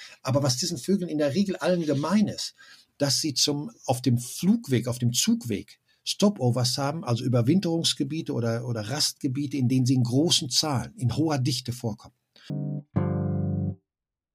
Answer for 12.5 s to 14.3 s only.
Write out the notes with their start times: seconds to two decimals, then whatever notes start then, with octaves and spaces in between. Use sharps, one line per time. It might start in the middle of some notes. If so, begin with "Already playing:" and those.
Already playing: D3 G3 C4 D#4
12.96 G2 D3 F3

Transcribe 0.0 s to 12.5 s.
Aber was diesen Vögeln in der Regel allen gemein ist, dass sie zum, auf dem Flugweg, auf dem Zugweg Stopovers haben, also Überwinterungsgebiete oder, oder Rastgebiete, in denen sie in großen Zahlen, in hoher Dichte vorkommen.